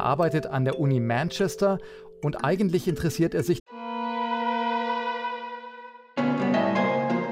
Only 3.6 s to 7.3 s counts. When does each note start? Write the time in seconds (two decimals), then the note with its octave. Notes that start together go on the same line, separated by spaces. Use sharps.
3.73 A#3 B4
6.17 D2 B3 C#4
6.38 C#2 G3 B3
6.54 A2 G3 D#5 E5 G#5
6.75 C#2 A#3 C5 G#5 C6
7.09 F3 A#3 C5